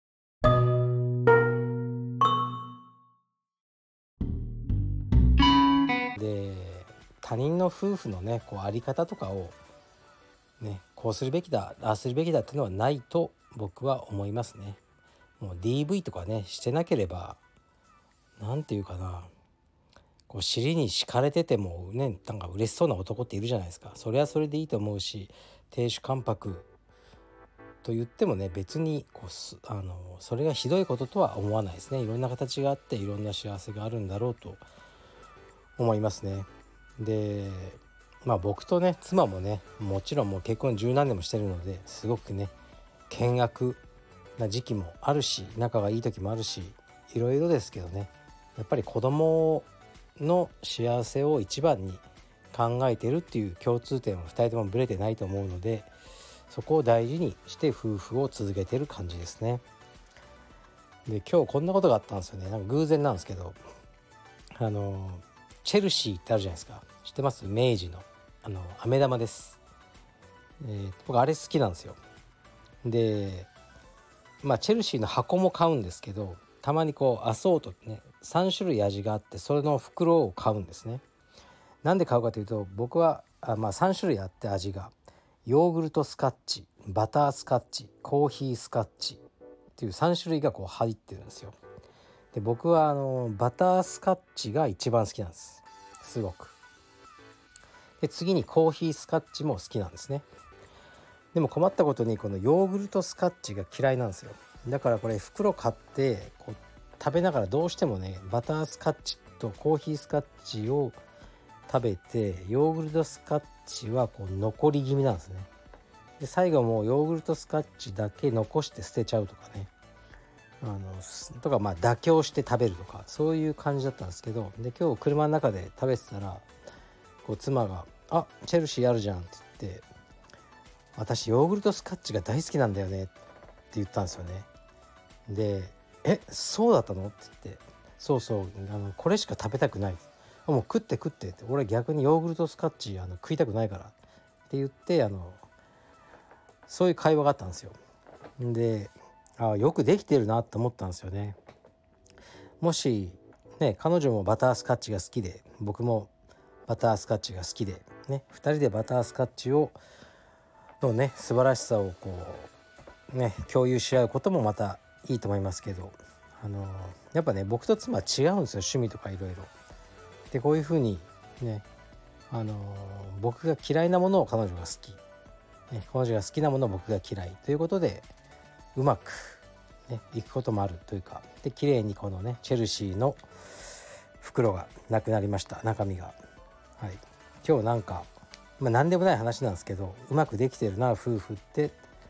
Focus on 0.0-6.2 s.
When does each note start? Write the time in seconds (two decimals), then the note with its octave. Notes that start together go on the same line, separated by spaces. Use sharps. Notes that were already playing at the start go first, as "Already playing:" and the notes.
0.44 B2 D#5 D#6
1.27 A#4
2.21 C#6 E6
4.21 D#1
4.69 G1
5.12 B1 F3
5.39 D#3 C#4 B5
5.89 B3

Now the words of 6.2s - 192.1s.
で他人の夫婦のねこうあり方とかをねこうするべきだああするべきだっていうのはないと僕は思いますね。もう DV とかねしてなければ 何て言うかなこう尻に敷かれててもねなんか嬉しそうな男っているじゃないですかそれはそれでいいと思うし亭主関白と言ってもね別にこうあのそれがひどいこととは思わないですねいろんな形があっていろんな幸せがあるんだろうと思いますね。でまあ僕とね妻もねもちろんもう結婚十何年もしてるのですごくね険悪な時期もあるし仲がいい時もあるしいろいろですけどねやっぱり子供の幸せを一番に 考えてるっていう共通点は2人ともブレてないと思うので そこを大事にして夫婦を続けてる感じですね。で今日こんなことがあったんですよねなんか偶然なんですけどあのチェルシーってあるじゃないですか知ってます？明治のあの飴玉です、えー、僕あれ好きなんですよ。で まあチェルシーの箱も買うんですけどたまにこうアソートね3種類味があってそれの袋を買うんですね。なんで買うかというと僕はあ、まあ、3種類あって味が ヨーグルトスカッチバタースカッチコーヒースカッチっ ていう3種類がこう入ってるんですよ。で僕はあのバタースカッチが一番好きなんです。すごく。で次にコーヒースカッチも好きなんですね。でも困ったことにこのヨーグルトスカッチが嫌いなんですよ。だからこれ袋買ってこう食べながらどうしてもねバタースカッチとコーヒースカッチを食べてヨーグルトスカッチはこう残り気味なんですね。で最後もヨーグルトスカッチだけ残して捨てちゃうとかね。あのとかまあ妥協して食べるとかそういう感じだったんですけどで今日車の中で食べてたらこう妻が「あチェルシーあるじゃん」って言って「私ヨーグルトスカッチが大好きなんだよね」って言ったんですよね。で「えそうだったの?」って言って「そうそうあのこれしか食べたくない」もう食って食って」って俺逆にヨーグルトスカッチあの食いたくないからって言ってあのそういう会話があったんですよ。であよくできてるなって思ったんですよね。もしね彼女もバタースカッチが好きで僕も バタースカッチが好きでね2人でバタースカッチを のね素晴らしさをこうね共有し合うこともまたいいと思いますけどあのやっぱね僕と妻は違うんですよ趣味とかいろいろ。でこういうふうにねあの僕が嫌いなものを彼女が好き、ね、彼女が好きなものを僕が嫌いということでうまく、ね、いくこともあるというかで綺麗にこのねチェルシーの袋がなくなりました中身が。はい、今日なんか、まあ、何でもない話なんですけどうまくできてるな夫婦って